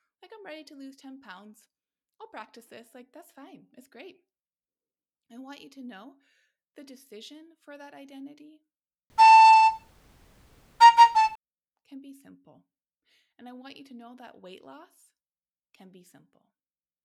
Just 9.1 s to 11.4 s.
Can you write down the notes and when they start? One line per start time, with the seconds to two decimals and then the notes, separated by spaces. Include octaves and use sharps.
9.18 A5
10.81 A#5
10.97 A#5
11.15 A5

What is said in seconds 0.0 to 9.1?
like I'm ready to lose 10 pounds. I'll practice this. Like, that's fine. It's great. I want you to know the decision for that identity